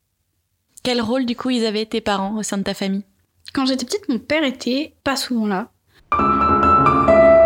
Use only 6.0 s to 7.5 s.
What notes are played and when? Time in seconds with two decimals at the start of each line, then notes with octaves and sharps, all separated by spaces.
6.12 D6
6.19 C#2 E6
6.41 E6
6.49 C#2
6.63 E6
6.78 C#3
6.86 D6
7.08 C#2 E5